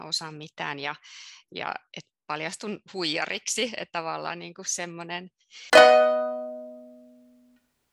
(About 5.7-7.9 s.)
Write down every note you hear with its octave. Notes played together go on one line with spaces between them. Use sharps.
B3 D#5 F#5